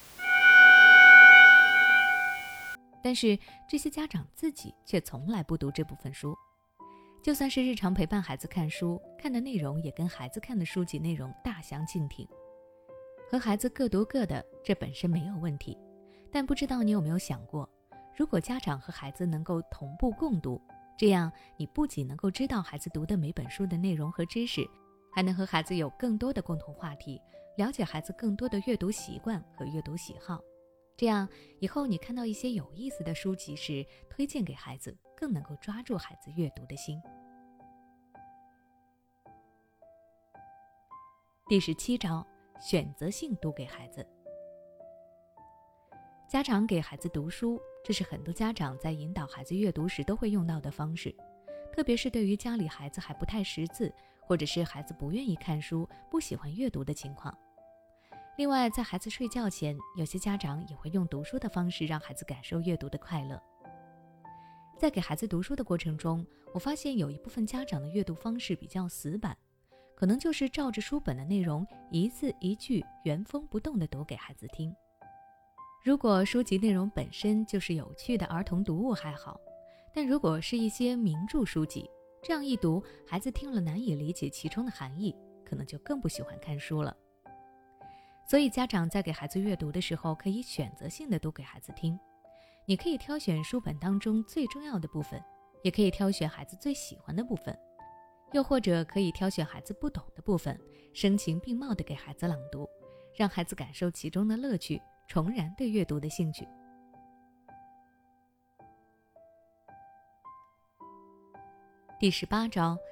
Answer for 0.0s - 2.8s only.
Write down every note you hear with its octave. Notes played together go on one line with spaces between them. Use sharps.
F#5 G5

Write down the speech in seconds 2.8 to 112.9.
但是这些家长自己却从来不读这部分书。就算是日常陪伴孩子看书，看的内容也跟孩子看的书籍内容大相径庭。和孩子各读各的，这本身没有问题，但不知道你有没有想过，如果家长和孩子能够同步共读，这样你不仅能够知道孩子读的每本书的内容和知识，还能和孩子有更多的共同话题，了解孩子更多的阅读习惯和阅读喜好。这样以后你看到一些有意思的书籍时，推荐给孩子，更能够抓住孩子阅读的心。第十七招。选择性读给孩子。家长给孩子读书，这是很多家长在引导孩子阅读时都会用到的方式，特别是对于家里孩子还不太识字，或者是孩子不愿意看书、不喜欢阅读的情况。另外，在孩子睡觉前，有些家长也会用读书的方式让孩子感受阅读的快乐。在给孩子读书的过程中，我发现有一部分家长的阅读方式比较死板。可能就是照着书本的内容一字一句原封不动地读给孩子听。如果书籍内容本身就是有趣的儿童读物还好，但如果是一些名著书籍，这样一读，孩子听了难以理解其中的含义，可能就更不喜欢看书了。所以家长在给孩子阅读的时候，可以选择性的读给孩子听。你可以挑选书本当中最重要的部分，也可以挑选孩子最喜欢的部分。又或者可以挑选孩子不懂的部分，声情并茂地给孩子朗读，让孩子感受其中的乐趣，重燃对阅读的兴趣。第十八招，